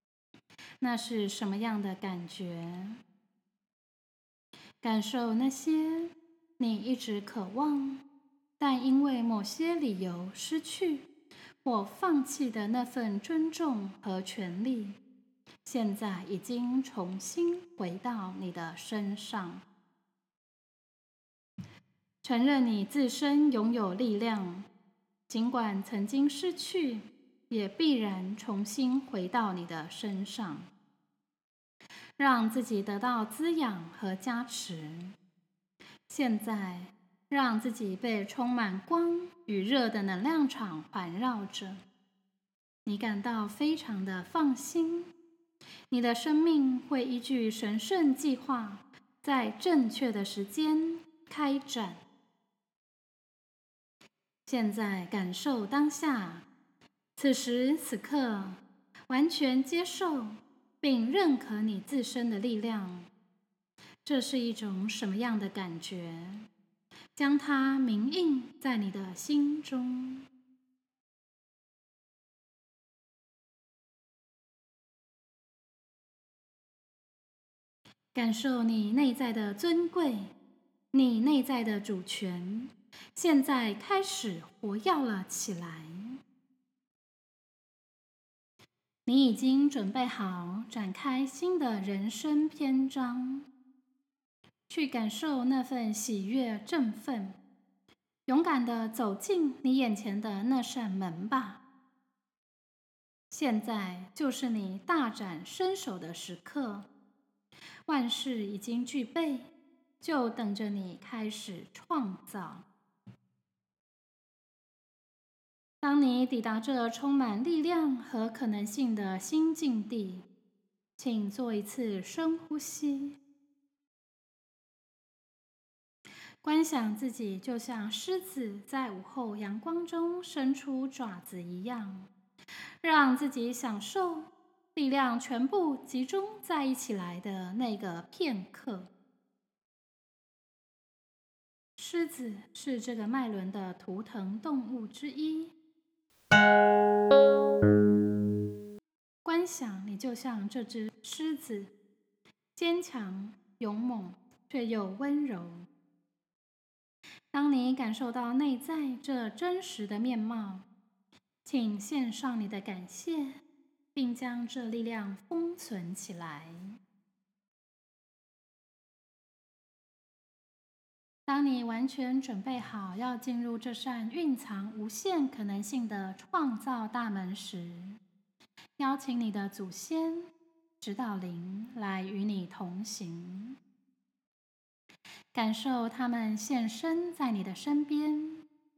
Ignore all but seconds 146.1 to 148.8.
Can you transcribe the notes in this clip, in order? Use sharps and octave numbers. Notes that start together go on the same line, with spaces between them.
G#3 F#5
C#4
G#2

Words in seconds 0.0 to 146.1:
那是什么样的感觉？感受那些你一直渴望，但因为某些理由失去。或放弃的那份尊重和权利，现在已经重新回到你的身上。承认你自身拥有力量，尽管曾经失去，也必然重新回到你的身上。让自己得到滋养和加持。现在。让自己被充满光与热的能量场环绕着，你感到非常的放心。你的生命会依据神圣计划，在正确的时间开展。现在感受当下，此时此刻，完全接受并认可你自身的力量。这是一种什么样的感觉？将它铭印在你的心中，感受你内在的尊贵，你内在的主权，现在开始活跃了起来。你已经准备好展开新的人生篇章。去感受那份喜悦、振奋，勇敢的走进你眼前的那扇门吧。现在就是你大展身手的时刻，万事已经具备，就等着你开始创造。当你抵达这充满力量和可能性的新境地，请做一次深呼吸。观想自己就像狮子在午后阳光中伸出爪子一样，让自己享受力量全部集中在一起来的那个片刻。狮子是这个脉轮的图腾动物之一。